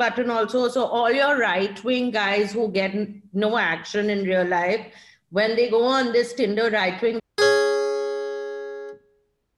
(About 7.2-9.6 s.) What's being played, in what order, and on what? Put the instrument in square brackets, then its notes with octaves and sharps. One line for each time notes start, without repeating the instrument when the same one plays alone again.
[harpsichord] C#4 G#4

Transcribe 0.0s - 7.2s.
button also so all your right-wing guys who get no action in real life when they go on this tinder right-wing